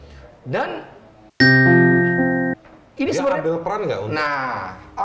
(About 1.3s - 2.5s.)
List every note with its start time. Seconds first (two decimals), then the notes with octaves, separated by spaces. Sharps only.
1.40 C3 G6 A#6
1.66 F3
1.92 F3
2.18 C4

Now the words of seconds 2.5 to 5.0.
ini Dia sebenarnya ambil peran nggak untuk Nah,